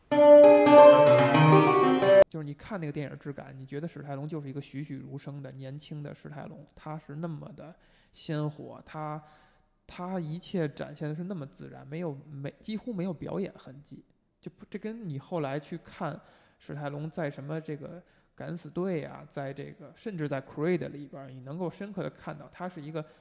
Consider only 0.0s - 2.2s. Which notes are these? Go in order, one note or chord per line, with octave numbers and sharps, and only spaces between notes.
D4
G#4
D4
C5
D3
B2
C#3
D#3
G4
F#4
C4
G3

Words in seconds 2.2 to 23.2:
就是你看那个电影质感，你觉得史泰龙就是一个栩栩如生的年轻的史泰龙，他是那么的鲜活，他他一切展现的是那么自然，没有没几乎没有表演痕迹。就不这跟你后来去看史泰龙在什么这个 敢死队啊，在这个甚至在 Creed 里边，你能够深刻的看到他是一个